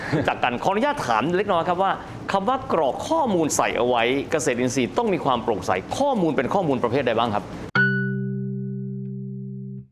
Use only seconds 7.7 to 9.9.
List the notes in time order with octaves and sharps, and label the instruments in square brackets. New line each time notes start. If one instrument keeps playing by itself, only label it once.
[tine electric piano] C3 G3 G4 [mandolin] F#6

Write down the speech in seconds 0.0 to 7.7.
รู้จักกันขออนุญาตถามเล็กน้อยครับว่าคำว่ากรอกข้อมูลใส่เอาไว้เกษตรอินทรีย์ต้องมีความโปร่งใสข้อมูลเป็นข้อมูลประเภทใดบ้างครับ